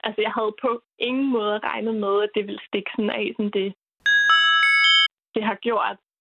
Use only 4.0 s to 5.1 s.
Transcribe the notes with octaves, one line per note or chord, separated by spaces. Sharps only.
G#6
E6
C#7
G7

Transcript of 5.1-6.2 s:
det har gjort.